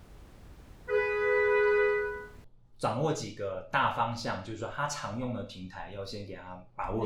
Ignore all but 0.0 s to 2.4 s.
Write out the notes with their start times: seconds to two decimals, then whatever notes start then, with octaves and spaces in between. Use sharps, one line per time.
0.89 G#4 B4